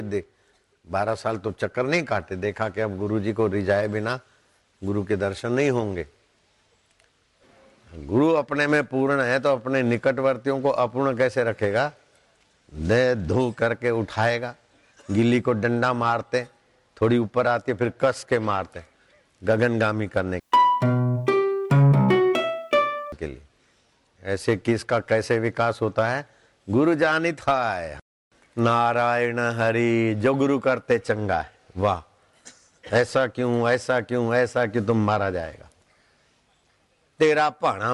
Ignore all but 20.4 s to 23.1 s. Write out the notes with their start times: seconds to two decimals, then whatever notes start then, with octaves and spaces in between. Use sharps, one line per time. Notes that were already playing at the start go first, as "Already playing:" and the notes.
20.53 B5
20.82 B2
21.28 G4
21.71 C#3
21.94 C2
22.10 F#4
22.35 E5
22.73 D5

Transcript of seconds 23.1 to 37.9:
के लिए। ऐसे किसका कैसे विकास होता है? गुरु जानित है नारायण हरि, जो गुरु करते चंगा है, वाह। ऐसा क्यों ऐसा क्यों ऐसा क्यों तुम मारा जाएगा? तेरा भाणा